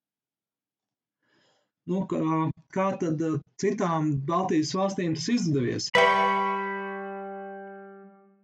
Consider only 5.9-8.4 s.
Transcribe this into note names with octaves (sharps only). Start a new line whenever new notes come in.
G3 B4 E5 G5 B5 C#6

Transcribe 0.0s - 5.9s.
nu, kā tad citām Baltijas valstīm tas izdevies?